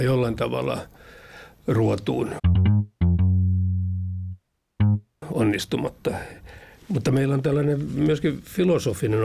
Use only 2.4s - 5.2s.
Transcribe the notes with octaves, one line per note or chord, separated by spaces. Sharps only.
F2
F#2
G#2
F2
F#2
G#2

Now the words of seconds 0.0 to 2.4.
jollain tavalla ruotuun